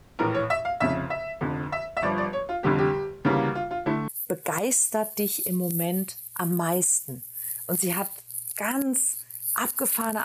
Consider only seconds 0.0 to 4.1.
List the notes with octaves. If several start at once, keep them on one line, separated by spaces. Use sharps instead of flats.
A#1 A2 E3 A#4
C#5
E5
F5
F1 F2 C#3 E5
E5
F1 F2 D3
E5
E5
G1 G2 F3 D5
D5
C#5
F4
F1 F2 D3 G3 G4
G4
D2 C#3 E3 G3 A#3
F4
F4
D3 A3 E4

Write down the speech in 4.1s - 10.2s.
begeistert dich im Moment am meisten? Und sie hat ganz abgefahrene